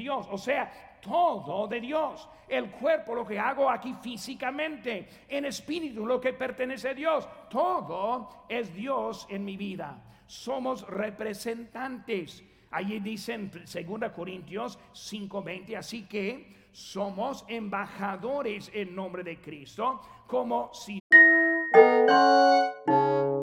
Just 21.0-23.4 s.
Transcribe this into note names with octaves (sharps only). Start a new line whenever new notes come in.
E4 A#6
B3 A4 A#4 D#5 G5
C#4 C#5 F#5 C6
C#3 C#4 D#4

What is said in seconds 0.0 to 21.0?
Dios. O sea, todo de Dios. El cuerpo, lo que hago aquí físicamente, en espíritu, lo que pertenece a Dios. Todo es Dios en mi vida. Somos representantes Allí dicen 2 Corintios 5:20, así que somos embajadores en nombre de Cristo, como si